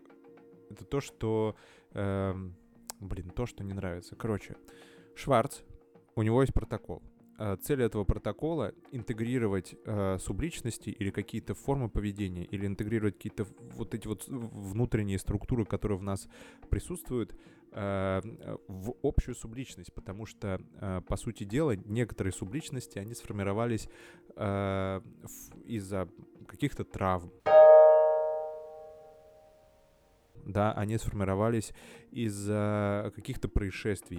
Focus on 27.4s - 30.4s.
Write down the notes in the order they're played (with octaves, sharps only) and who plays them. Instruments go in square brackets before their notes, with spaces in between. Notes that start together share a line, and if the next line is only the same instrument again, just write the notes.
[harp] A#4 C#5 D#5 F5 G5 A#5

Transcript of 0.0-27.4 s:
это то, что... Блин, то, что не нравится. Короче, Шварц, у него есть протокол. Э, цель этого протокола— интегрировать э, субличности или какие-то формы поведения, или интегрировать какие-то вот эти вот внутренние структуры, которые в нас присутствуют, э, в общую субличность, потому что, э, по сути дела, некоторые субличности, они сформировались э, из-за каких-то травм,